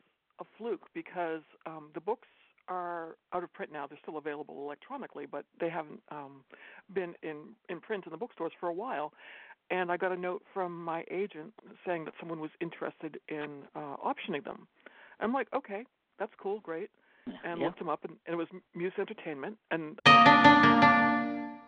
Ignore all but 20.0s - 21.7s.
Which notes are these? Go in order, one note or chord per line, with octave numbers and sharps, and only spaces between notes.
A#3 D#5
D4
D4
A#3
D4